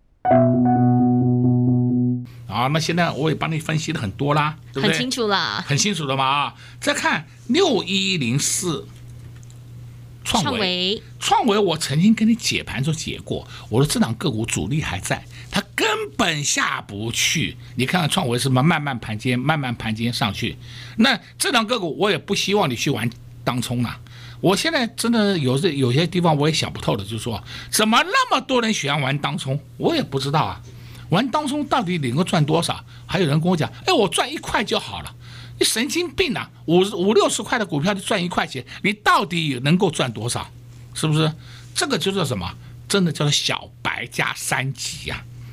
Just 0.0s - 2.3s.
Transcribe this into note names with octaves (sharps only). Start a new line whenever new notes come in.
F#5
B2 E5
B2
F#5
B2
B2
B2
B2
B2
B2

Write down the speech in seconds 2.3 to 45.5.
啊，那现在我也帮你分析的很多啦，对不对？很清楚了，很清楚的嘛啊，再看六一零四。创维，创维，我曾经跟你解盘就解过，我说这档个股主力还在，它根本下不去。你看看创维是么慢慢盘间，慢慢盘间上去？那这档个股我也不希望你去玩当冲啊。我现在真的有这有些地方我也想不透的，就是说怎么那么多人喜欢玩当冲，我也不知道啊。玩当冲到底能够赚多少？还有人跟我讲，哎，我赚一块就好了。你神经病啊！五五六十块的股票，就赚一块钱，你到底能够赚多少？是不是？这个就叫什么？真的叫做小白加三级呀！